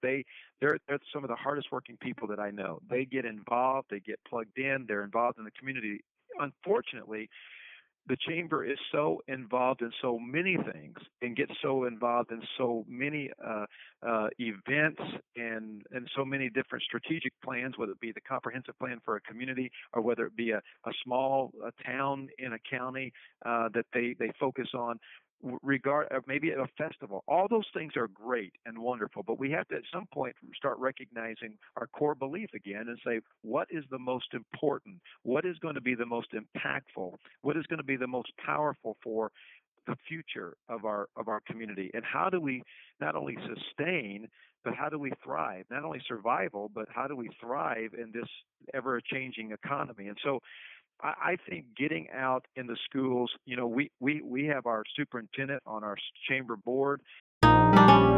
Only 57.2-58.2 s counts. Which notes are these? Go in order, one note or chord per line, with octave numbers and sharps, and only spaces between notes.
A#1 D#4
G3 D4
C#4